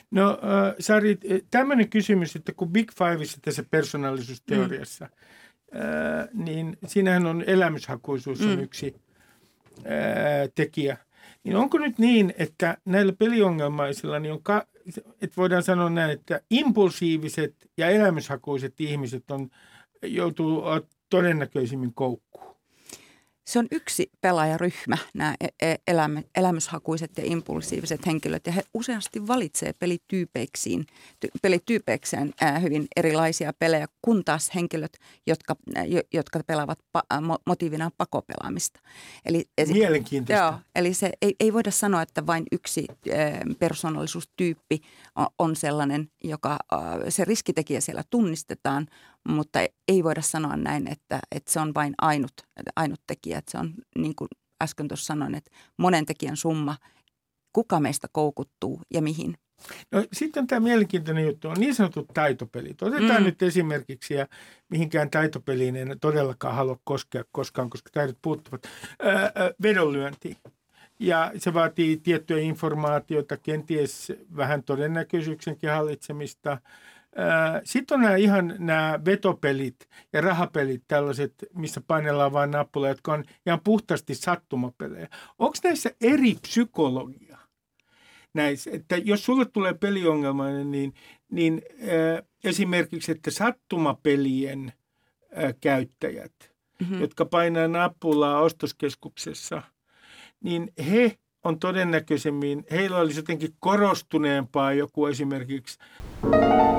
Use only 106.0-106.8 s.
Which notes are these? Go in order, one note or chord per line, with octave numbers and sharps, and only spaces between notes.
A2 F#3 A#3 C#4
D#5
F5
F#5
A5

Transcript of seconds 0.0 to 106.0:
No äh, Sari, tämmöinen kysymys, että kun Big Fiveissa tässä persoonallisuusteoriassa, mm. äh, niin siinähän on elämyshakuisuus on mm. yksi äh, tekijä. Niin onko nyt niin, että näillä peliongelmaisilla, niin on ka- että voidaan sanoa näin, että impulsiiviset ja elämyshakuiset ihmiset on, joutuu todennäköisimmin koukkuun? Se on yksi pelaajaryhmä, nämä e-, e-, elämä, elämyshakuiset ja impulsiiviset henkilöt, ja he useasti valitsee pelityypeiksiin, pelityypeikseen hyvin erilaisia pelejä, kun taas henkilöt, jotka, jotka pelaavat pa, motiivina pakopelaamista. Eli, Mielenkiintoista. Joo, eli se ei, ei voida sanoa, että vain yksi persoonallisuustyyppi on sellainen, joka se riskitekijä siellä tunnistetaan, mutta ei voida sanoa näin, että, että se on vain ainut, ainut tekijä. Että se on niin kuin äsken tuossa sanoin, että monen tekijän summa, kuka meistä koukuttuu ja mihin. No sitten tämä mielenkiintoinen juttu on niin sanotut taitopelit. Otetaan mm. nyt esimerkiksi, ja mihinkään taitopeliin en todellakaan halua koskea koskaan, koska taidot puuttuvat, ää, vedonlyönti. Ja se vaatii tiettyä informaatiota, kenties vähän todennäköisyyksenkin hallitsemista, sitten on nämä ihan nämä vetopelit ja rahapelit, tällaiset, missä painellaan vain nappuja, jotka on ihan puhtaasti sattumapelejä. Onko näissä eri psykologia? Näissä, että jos sulle tulee peliongelmainen, niin, niin äh, esimerkiksi, että sattumapelien äh, käyttäjät, mm-hmm. jotka painaa nappulaa ostoskeskuksessa, niin he on todennäköisemmin, heillä olisi jotenkin korostuneempaa joku esimerkiksi